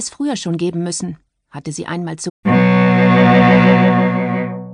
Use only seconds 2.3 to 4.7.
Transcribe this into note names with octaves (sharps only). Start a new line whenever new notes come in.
B2 F#3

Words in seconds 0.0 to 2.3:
es früher schon geben müssen, hatte sie einmal zu